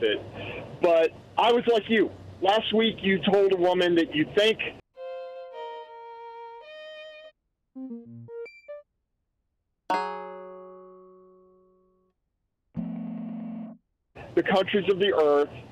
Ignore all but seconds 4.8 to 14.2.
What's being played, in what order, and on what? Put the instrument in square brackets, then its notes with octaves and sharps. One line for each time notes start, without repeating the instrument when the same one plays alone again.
[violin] C5 F5
A#4 D#5
A#4
D#5
[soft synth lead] C4
A#3
A#2
A#4
D7
D5
[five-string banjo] F#3 G#4
[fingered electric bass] F3 A3 B3